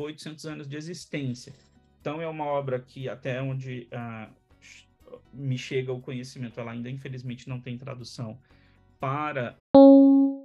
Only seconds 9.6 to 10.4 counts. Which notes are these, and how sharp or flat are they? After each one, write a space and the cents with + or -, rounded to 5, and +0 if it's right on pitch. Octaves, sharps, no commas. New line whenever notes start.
C#4 -20